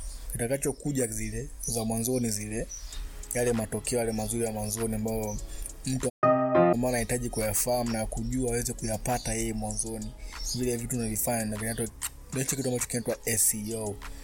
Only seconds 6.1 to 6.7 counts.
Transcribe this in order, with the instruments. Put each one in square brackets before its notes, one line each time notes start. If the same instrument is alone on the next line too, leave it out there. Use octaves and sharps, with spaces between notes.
[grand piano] C3 [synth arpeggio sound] D#5
[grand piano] F3 C4 F4